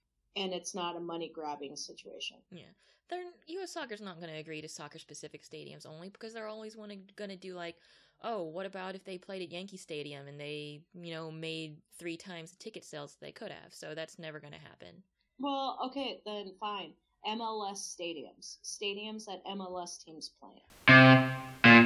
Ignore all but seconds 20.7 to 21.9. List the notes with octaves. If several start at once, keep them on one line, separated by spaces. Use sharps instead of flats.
C3
A#2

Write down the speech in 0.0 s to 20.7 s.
and it's not a money grabbing situation. Yeah. They're, U.S. Soccer's not going to agree to soccer specific stadiums only because they're always going to do like, oh, what about if they played at Yankee Stadium and they, you know, made three times the ticket sales they could have? So that's never going to happen. Well, okay, then fine. MLS stadiums. Stadiums that MLS teams play in.